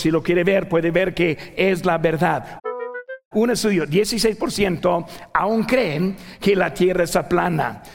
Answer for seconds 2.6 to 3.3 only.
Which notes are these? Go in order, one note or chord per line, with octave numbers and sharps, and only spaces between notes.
B3 A4
A#4
B4
C5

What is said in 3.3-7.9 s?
Un estudio, 16% aún creen que la tierra está plana.